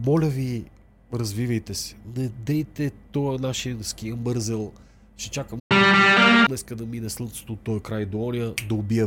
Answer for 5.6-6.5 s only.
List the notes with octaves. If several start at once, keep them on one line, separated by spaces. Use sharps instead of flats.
G3
G3
A#3